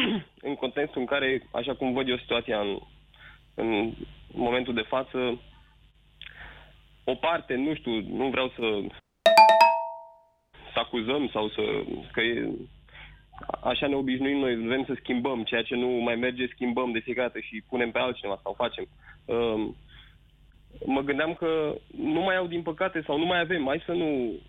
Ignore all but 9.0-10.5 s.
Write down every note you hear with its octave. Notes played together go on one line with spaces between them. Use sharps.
E5
A5
E5
A#5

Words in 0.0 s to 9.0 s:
în contextul în care, așa cum văd eu situația în, în momentul de față, o parte, nu știu, nu vreau să,